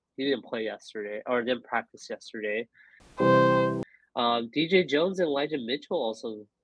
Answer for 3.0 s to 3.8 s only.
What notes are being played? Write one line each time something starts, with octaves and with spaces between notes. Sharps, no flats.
C3 E3 G3 C5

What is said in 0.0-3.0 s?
He didn't play yesterday or didn't practice yesterday.